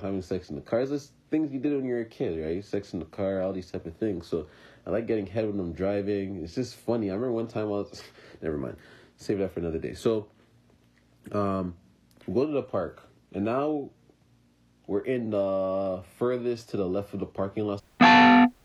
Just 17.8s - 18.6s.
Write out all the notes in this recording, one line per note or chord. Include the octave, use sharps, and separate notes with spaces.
B3 F5 G#5 A5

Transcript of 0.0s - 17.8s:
Having sex in the car is things you did when you were a kid, right? Sex in the car, all these type of things. So I like getting head when I'm driving. It's just funny. I remember one time I was, never mind, save that for another day. So, um, go to the park, and now we're in the furthest to the left of the parking lot.